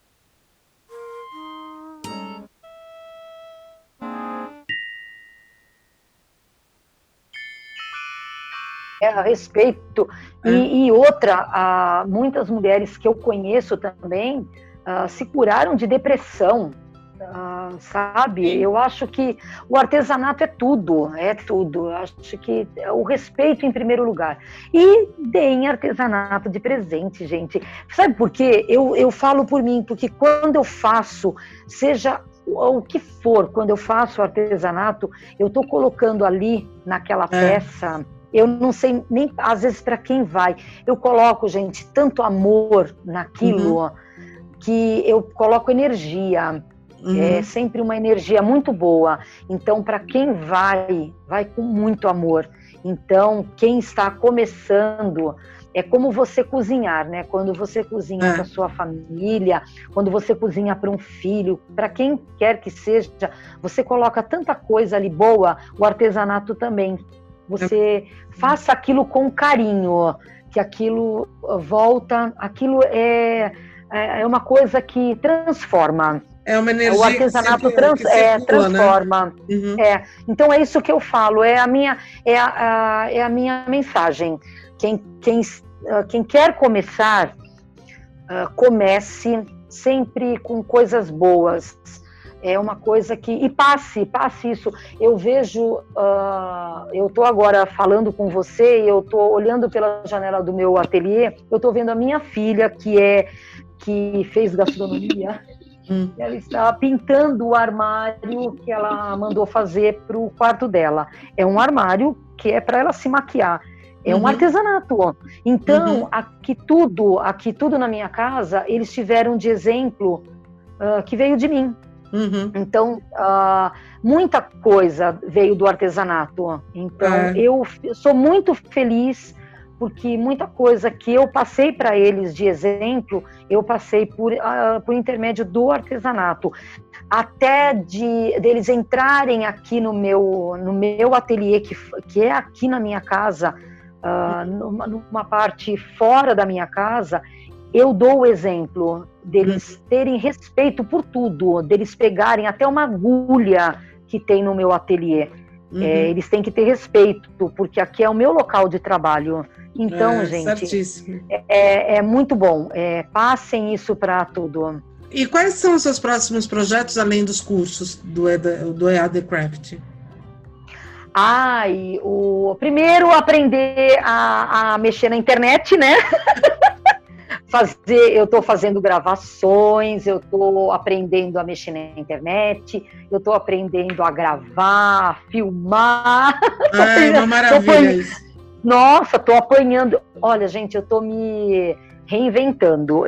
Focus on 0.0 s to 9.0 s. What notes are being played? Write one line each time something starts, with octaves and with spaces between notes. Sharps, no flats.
A#4 C6
D#4
G3 G#3 C#4 A4 A#5
E5
G#2 A#3 C4 D4 G#4
A#6 B6 F7
A6 C7 C#7 G7
E6 A#6 C#7 D#7 E7 F#7
D6 F#6 D7 D#7
C#6 D6 E6 G6 A#6 D7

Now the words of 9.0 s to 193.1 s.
É, respeito. É. E, e, outra, muitas mulheres que eu conheço também uh, se curaram de depressão. Uh, sabe? Eu acho que o artesanato é tudo, é tudo. Eu acho que o respeito em primeiro lugar. E deem artesanato de presente, gente. Sabe por quê? Eu, eu falo por mim, porque quando eu faço, seja o que for, quando eu faço artesanato, eu estou colocando ali naquela é. peça. Eu não sei nem às vezes para quem vai. Eu coloco, gente, tanto amor naquilo uhum. que eu coloco energia. Uhum. É sempre uma energia muito boa. Então, para quem vai, vai com muito amor. Então, quem está começando, é como você cozinhar, né? Quando você cozinha é. para sua família, quando você cozinha para um filho, para quem quer que seja, você coloca tanta coisa ali boa, o artesanato também. Você é. faça aquilo com carinho, que aquilo volta, aquilo é, é, é uma coisa que transforma. É uma energia o artesanato trans, é, circula, né? transforma. Né? Uhum. É. Então é isso que eu falo, é a minha, é a, a, é a minha mensagem. Quem, quem, uh, quem quer começar, uh, comece sempre com coisas boas. É uma coisa que. E passe, passe isso. Eu vejo. Uh, eu estou agora falando com você, eu estou olhando pela janela do meu ateliê, eu estou vendo a minha filha, que é que fez gastronomia Hum. Ela estava pintando o armário que ela mandou fazer para o quarto dela. É um armário que é para ela se maquiar. É uhum. um artesanato. Então, uhum. aqui tudo, aqui tudo na minha casa, eles tiveram de exemplo uh, que veio de mim. Uhum. Então, uh, muita coisa veio do artesanato. Então, é. eu sou muito feliz porque muita coisa que eu passei para eles de exemplo, eu passei por, uh, por intermédio do artesanato. Até de deles entrarem aqui no meu, no meu ateliê, que, que é aqui na minha casa, uh, numa, numa parte fora da minha casa, eu dou o exemplo deles uhum. terem respeito por tudo, deles pegarem até uma agulha que tem no meu ateliê. Uhum. É, eles têm que ter respeito, porque aqui é o meu local de trabalho. Então, é, gente, é, é, é, muito bom. É, passem isso para tudo. E quais são os seus próximos projetos, além dos cursos do, do EAD Craft? Ai, o primeiro aprender a, a mexer na internet, né? fazer, eu estou fazendo gravações, eu estou aprendendo a mexer na internet, eu estou aprendendo a gravar, a filmar. Ah, é uma maravilha isso. Nossa, tô apanhando. Olha, gente, eu tô me reinventando.